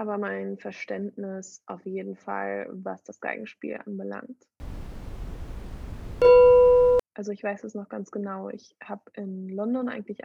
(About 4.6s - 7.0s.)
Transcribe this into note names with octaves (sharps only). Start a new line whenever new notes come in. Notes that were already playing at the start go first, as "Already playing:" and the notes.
B4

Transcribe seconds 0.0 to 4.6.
aber mein Verständnis auf jeden Fall, was das Geigenspiel anbelangt.